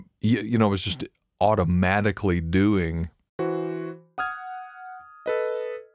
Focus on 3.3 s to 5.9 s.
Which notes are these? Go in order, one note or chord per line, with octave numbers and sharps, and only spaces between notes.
E3 F#4 C5
F#5 D#6 F6 G#6
A4 B4 D#5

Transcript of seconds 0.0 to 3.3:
you know, was just automatically doing